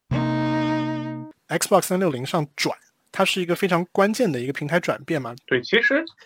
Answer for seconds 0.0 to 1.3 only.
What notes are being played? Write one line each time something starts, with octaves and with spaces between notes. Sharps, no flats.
C3 A#3 D#4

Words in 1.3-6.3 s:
Xbox 三六零上转，它是一个非常关键的一个平台转变嘛。对，其实